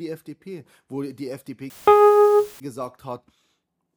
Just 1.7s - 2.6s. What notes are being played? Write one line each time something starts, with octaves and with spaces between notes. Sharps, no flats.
G#4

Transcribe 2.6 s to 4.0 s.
gesagt hat,